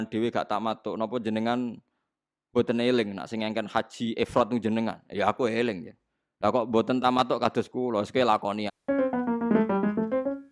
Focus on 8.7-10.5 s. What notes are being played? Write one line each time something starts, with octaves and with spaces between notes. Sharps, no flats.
C#4
C4
B3
A#3
A#3
G#3
A3
G3
G#3
A3
C4
C#4